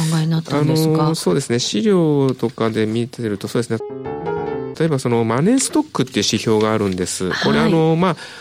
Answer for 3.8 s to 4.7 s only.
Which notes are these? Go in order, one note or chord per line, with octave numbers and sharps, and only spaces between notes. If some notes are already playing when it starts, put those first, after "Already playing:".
Already playing: G#4
C3
D2 A4
E3
G#4 A#4
D2
A4
C3